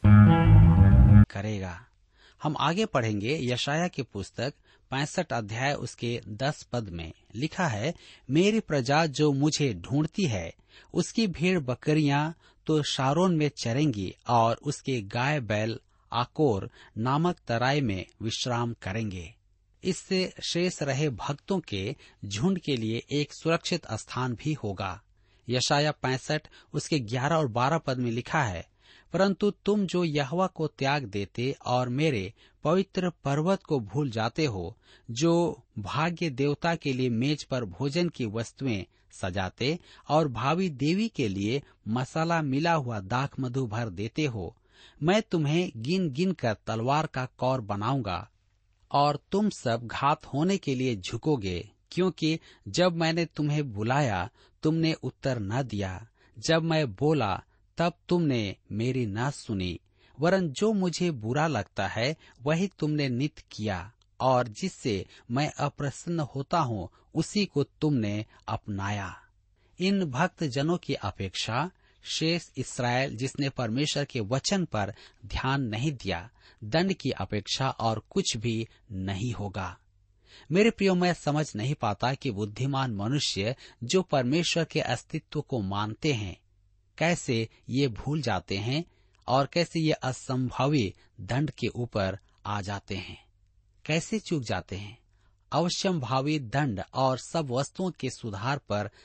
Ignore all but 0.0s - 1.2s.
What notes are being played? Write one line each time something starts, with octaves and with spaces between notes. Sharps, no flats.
G#2
E3
G#1
E2
G2
B1
G#2